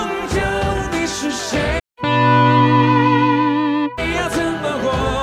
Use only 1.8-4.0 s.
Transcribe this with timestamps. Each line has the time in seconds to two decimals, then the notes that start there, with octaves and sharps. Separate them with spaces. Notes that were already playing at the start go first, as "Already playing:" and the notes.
2.04 B2 D4 B4